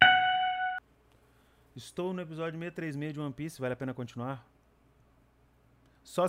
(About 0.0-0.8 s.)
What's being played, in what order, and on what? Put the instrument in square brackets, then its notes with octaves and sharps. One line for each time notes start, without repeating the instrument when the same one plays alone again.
[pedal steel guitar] F#5